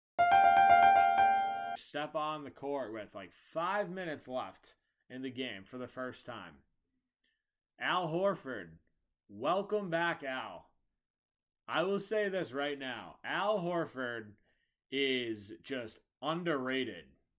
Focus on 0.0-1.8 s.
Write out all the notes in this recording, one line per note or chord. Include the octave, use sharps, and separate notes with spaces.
F5
G5
F5
G5
F5
G5
F5
G5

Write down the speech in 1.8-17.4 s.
step on the court with like five minutes left in the game for the first time. Al Horford, welcome back, Al. I will say this right now Al Horford is just underrated